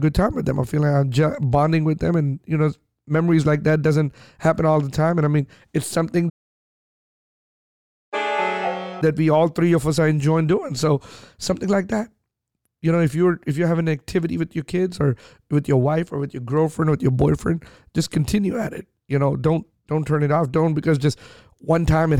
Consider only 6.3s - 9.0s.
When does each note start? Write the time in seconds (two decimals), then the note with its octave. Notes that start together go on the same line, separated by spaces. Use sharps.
8.13 A3 D4 G#4 D5
8.38 F#3 A5 D#7
8.63 C5 F5 G5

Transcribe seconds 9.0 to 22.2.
that we all three of us are enjoying doing. So something like that. You know if you're if you have an activity with your kids or with your wife or with your girlfriend or with your boyfriend just continue at it. You know don't don't turn it off. Don't because just one time it